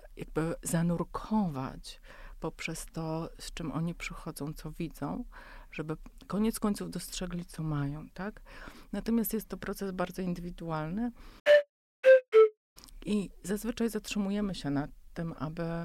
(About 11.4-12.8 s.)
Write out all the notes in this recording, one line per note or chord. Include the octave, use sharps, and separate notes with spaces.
D5
C5
A4